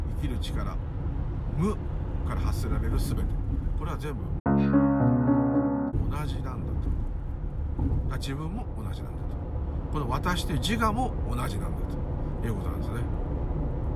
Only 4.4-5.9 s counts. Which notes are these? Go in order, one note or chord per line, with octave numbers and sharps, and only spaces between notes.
C#2
C#4
B2
C#4
C#4